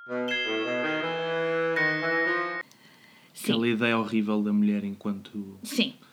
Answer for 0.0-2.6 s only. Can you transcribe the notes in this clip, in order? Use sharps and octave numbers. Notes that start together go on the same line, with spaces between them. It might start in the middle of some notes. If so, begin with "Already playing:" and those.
Already playing: F6
B2
G#6 C7 E7 G7
A2
B2
D#3
E3
D#3 F#6 A#6 C#7
E3
F3